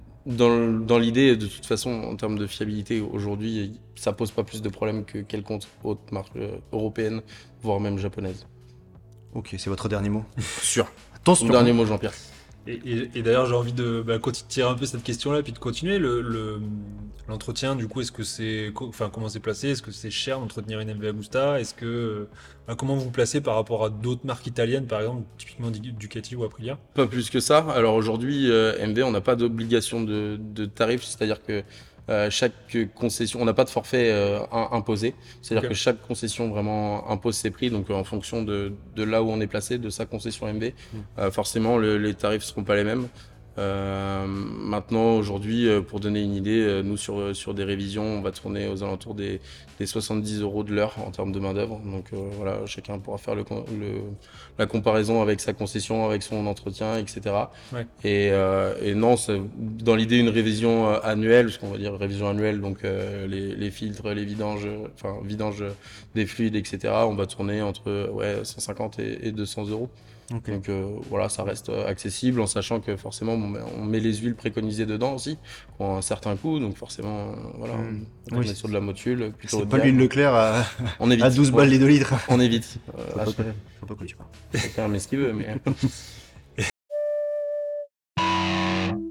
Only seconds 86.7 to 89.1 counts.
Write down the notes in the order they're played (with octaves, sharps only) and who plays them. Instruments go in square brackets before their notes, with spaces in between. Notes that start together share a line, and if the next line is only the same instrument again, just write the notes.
[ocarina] D5
[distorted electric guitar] F#2 B5 [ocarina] E4